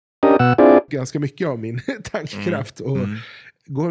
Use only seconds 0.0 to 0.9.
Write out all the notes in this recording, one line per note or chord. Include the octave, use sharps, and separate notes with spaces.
C#4 D4 G4 A#4 D#5
B2 F#5 E6
C4 D4 E4 F4 G#4 D5